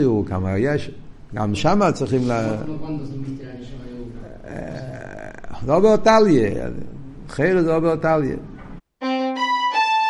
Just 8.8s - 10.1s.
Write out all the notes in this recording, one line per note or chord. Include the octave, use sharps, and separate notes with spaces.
C4
B5
A5